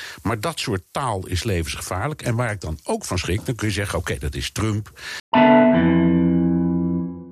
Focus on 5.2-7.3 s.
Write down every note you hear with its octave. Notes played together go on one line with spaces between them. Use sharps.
D3 B3 E5 A5
F2 E3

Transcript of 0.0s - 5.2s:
Maar dat soort taal is levensgevaarlijk. En waar ik dan ook van schrik, dan kun je zeggen: oké, dat is Trump.